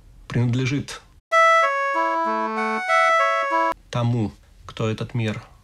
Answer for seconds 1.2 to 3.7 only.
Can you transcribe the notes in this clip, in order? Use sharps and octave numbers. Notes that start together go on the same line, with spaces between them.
E5
C#5
E4
A3
F#5
E5
C#5
E4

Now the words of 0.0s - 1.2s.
Принадлежит